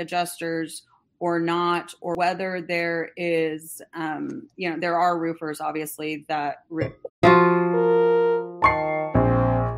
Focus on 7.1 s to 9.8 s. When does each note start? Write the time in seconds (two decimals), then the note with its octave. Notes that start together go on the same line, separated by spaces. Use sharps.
7.23 F3 F4 F#4
7.74 A#4
8.62 D#3 A5 C#6 C7
9.15 A#1 C4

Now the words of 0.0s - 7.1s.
adjusters or not, or whether there is, um, you know, there are roofers obviously that rip,